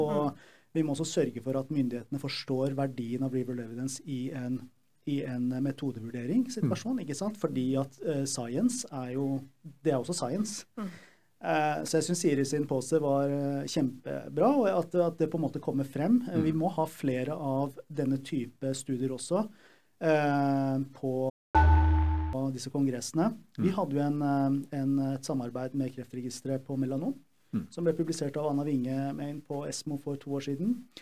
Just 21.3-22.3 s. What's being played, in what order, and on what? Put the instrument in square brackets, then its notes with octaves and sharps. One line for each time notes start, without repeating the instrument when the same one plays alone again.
[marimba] D#2 A5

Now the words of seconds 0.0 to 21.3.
Og vi må også sørge for at myndighetene forstår verdien av real world evidence i en i en metodevurderingssituasjon. Mm. ikke sant? Fordi at uh, science er jo Det er også science. Mm. Uh, så jeg syns Siri sin pose var uh, kjempebra, og at, at, det på en måte kommer frem. Mm. vi må ha flere av denne type studier også. på